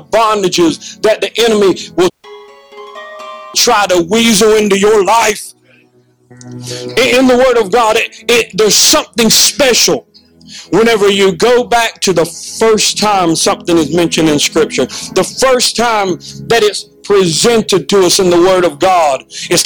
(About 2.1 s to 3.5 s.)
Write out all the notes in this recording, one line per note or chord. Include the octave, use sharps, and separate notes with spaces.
G#4 B5 C#6
C#5
G#4
C6
C#6
D#5 C6 D6
G4 C6 D6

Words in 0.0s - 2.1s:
bondages that the enemy will